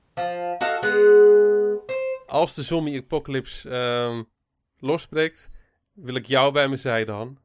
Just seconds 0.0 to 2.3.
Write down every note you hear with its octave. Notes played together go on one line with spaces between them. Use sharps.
F3
F#4 A4 D#5 F5
G#3 B3 G#4 F#5
C5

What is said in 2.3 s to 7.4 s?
Als de zombie apocalypse ehm, losbreekt, wil ik jou bij mijn zijde, Han.